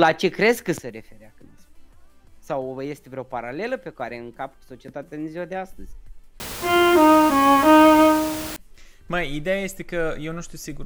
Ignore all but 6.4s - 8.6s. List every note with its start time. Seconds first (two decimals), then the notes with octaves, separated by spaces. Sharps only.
6.64 F4
6.98 D#4
7.32 C#4
7.65 D#4